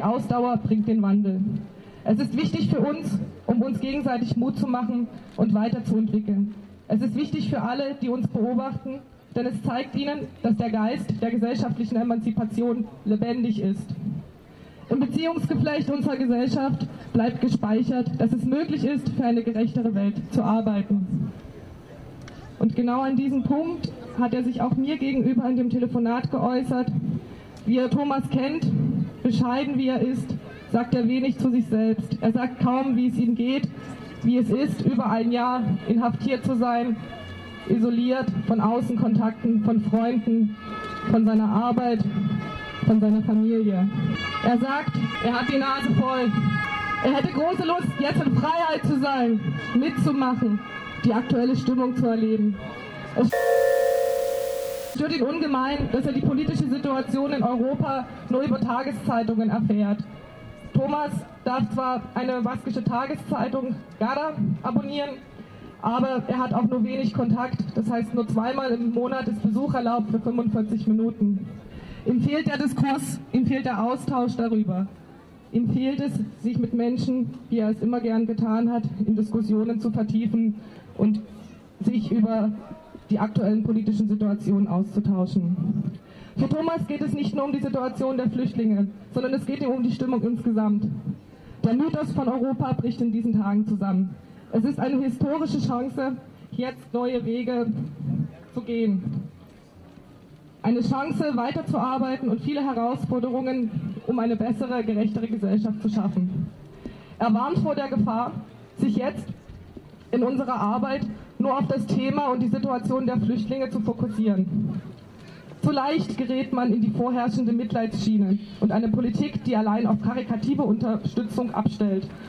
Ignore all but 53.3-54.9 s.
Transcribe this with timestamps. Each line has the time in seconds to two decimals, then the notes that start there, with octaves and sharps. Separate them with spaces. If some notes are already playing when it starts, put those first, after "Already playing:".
53.32 A#4 C5 C#5 F5 A6 A#6